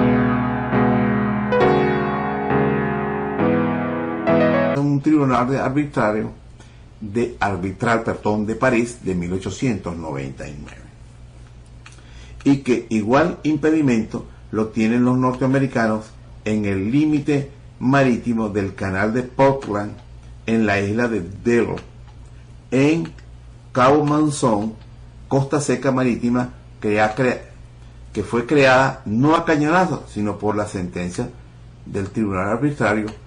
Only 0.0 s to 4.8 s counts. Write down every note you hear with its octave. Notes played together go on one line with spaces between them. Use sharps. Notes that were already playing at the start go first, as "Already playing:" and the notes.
Already playing: C#2 B2 G#3 B3 G#4
C#2 B2 G#3 B3
B4
D#2 C#3 G#3 F#4 A#4
D#2 C#3 G#3
G#2 E3 B3
G#2 E3 B3 E5
D#5
C#5